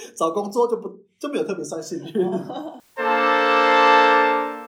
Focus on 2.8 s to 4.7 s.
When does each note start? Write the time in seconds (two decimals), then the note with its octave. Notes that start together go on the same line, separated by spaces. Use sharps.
2.98 A#3 D4 A4 C5 A5